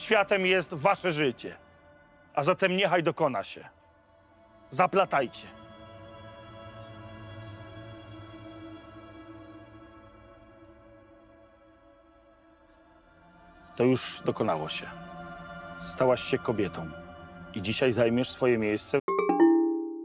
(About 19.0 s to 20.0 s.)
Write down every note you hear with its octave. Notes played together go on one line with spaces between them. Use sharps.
G4
G#4
D4
E4